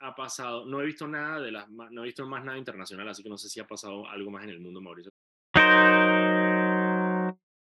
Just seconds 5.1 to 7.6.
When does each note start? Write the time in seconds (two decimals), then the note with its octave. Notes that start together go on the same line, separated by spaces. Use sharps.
5.56 F#3 D#4 A#4 C5